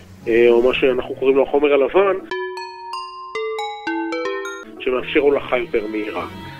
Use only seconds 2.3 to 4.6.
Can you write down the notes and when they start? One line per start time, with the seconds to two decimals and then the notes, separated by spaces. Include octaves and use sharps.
2.31 F#4
2.57 A#5
2.93 C6
3.35 A4
3.59 G#5
3.87 E4
4.12 B4
4.25 G4
4.45 F6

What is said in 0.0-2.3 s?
אה, או מה שאנחנו קוראים לו החומר הלבן,